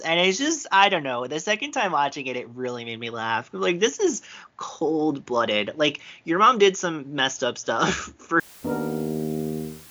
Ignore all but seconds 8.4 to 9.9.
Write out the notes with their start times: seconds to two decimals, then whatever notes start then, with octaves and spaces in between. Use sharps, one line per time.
8.65 D#2 B3 D4 A#4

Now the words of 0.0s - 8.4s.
and it's just I don't know the second time watching it it really made me laugh. Like this is cold blooded like your mom did some messed up stuff for